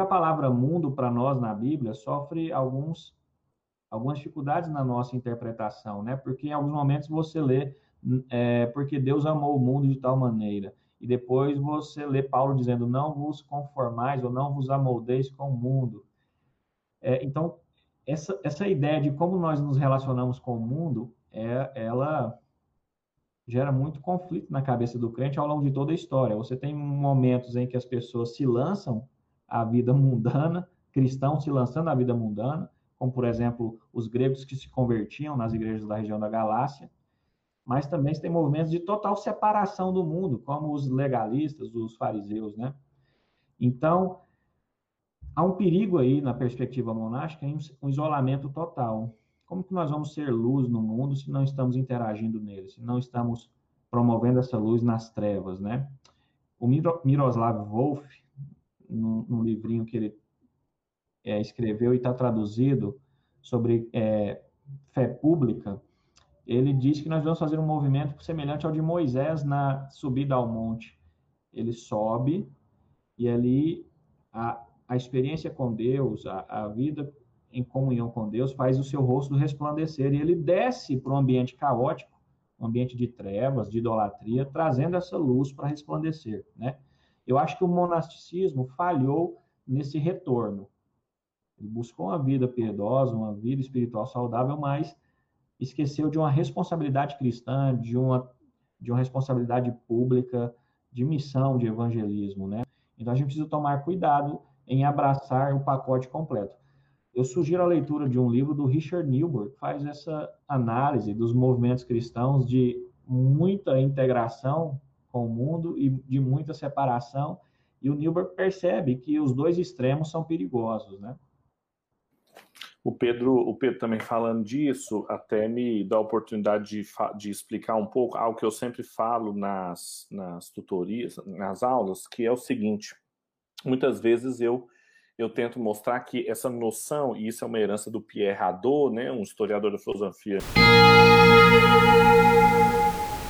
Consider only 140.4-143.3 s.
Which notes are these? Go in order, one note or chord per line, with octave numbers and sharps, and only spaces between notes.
A#1 G#4 A#4